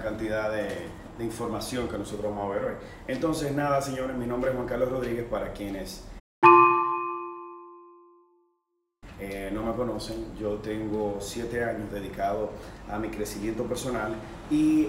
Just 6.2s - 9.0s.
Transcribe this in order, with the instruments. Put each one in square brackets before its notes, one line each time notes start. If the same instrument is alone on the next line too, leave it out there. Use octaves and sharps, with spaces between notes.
[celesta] F4 A5 C6 D6 D#7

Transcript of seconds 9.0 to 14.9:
eh, no me conocen, yo tengo siete años dedicado a mi crecimiento personal y